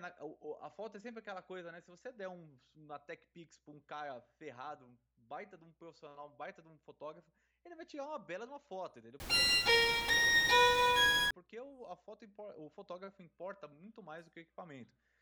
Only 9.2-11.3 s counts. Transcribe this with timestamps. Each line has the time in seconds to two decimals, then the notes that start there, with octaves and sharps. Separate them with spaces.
9.30 F6 B6
9.66 A#4
10.08 A#6
10.49 B4
10.96 G#6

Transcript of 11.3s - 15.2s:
Porque o, a foto, o fotógrafo importa muito mais do que o equipamento.